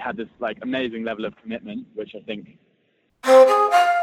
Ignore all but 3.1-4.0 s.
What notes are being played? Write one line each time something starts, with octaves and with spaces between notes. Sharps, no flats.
C4
G#4
F5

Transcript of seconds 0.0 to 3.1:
had this like amazing level of commitment which i think